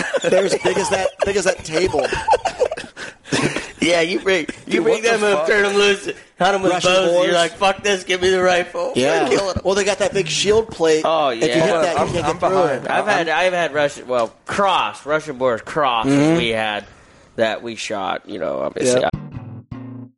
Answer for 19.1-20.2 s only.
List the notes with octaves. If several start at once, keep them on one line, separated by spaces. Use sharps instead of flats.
D3 G3 A#3
G#2 B2 D3
A#2 C4